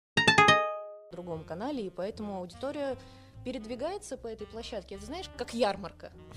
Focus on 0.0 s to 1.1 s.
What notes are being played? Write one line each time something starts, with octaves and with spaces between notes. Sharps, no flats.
A#5
A5
G#4
D#5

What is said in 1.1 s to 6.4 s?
другом канале, и поэтому аудитория передвигается по этой площадке, это знаешь, как ярмарка.